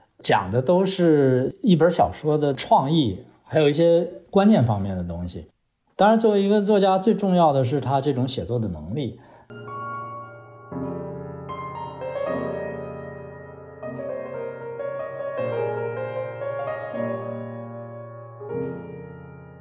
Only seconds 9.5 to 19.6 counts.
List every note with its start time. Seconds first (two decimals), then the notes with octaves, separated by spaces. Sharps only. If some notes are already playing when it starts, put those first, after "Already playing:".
Already playing: A#2 G#3 F6
9.67 C#6
9.93 C#6
10.72 F2 C#3 G3
11.49 C6
11.75 A#5
12.01 C5
12.15 C#5
12.26 F2 C#3 G3 A#3 D#5
13.83 C3 G3 A#3 D#5
13.99 C#5
14.09 C5
14.26 C5
14.34 A#4
14.61 A#4
14.79 C#5
14.99 D#5
15.19 C#5
15.37 A#2 G3 A#3 C5
15.52 A#4
15.57 G#4
15.77 A#4
15.97 C5
16.16 C5
16.41 C#5
16.59 F5
16.67 D#5
16.93 A#2 G3 A#3 C#5
18.40 G#4
18.49 F2 C#3 G#3 A#4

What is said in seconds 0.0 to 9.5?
讲的都是一本小说的创意，还有一些观念方面的东西。当然，作为一个作家，最重要的是他这种写作的能力。